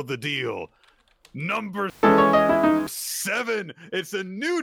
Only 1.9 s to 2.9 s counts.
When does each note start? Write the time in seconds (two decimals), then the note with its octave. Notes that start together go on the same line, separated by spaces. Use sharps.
2.03 E3 G#3 C#4 A4
2.18 C#5
2.33 D#5
2.49 E4
2.63 D#4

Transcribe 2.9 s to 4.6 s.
seven. It's a new